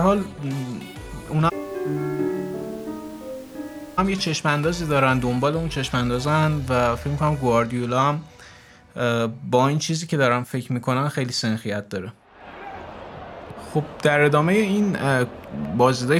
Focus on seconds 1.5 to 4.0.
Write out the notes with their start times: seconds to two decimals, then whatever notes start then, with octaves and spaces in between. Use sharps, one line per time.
1.52 D4 G4
1.75 F#4
1.85 D3
1.97 D#4
2.19 F#3 D4
2.53 A3
2.87 D#4
3.21 C4
3.55 D4 D#4